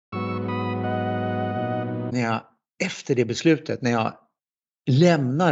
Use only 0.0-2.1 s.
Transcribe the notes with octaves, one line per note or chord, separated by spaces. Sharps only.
G#2 F#3 B3 C#6 E6
B5 D#6
D#5 F#5
A#2 F#3 B3 D#4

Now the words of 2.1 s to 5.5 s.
när jag, efter det beslutet, när jag lämnade